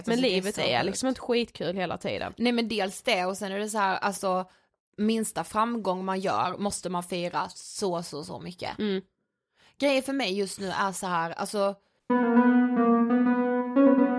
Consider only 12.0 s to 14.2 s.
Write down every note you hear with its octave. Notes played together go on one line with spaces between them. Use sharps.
B3
A#3
B3
A#3
B3
B3
C#4
B3
B3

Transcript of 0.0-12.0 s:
Men alltså, livet är, sjukt. liksom inte skitkul hela tiden. Nej men dels det och sen är det så här, alltså minsta framgång man gör måste man fira så, så, så mycket. Mm. Grejen för mig just nu är så här, alltså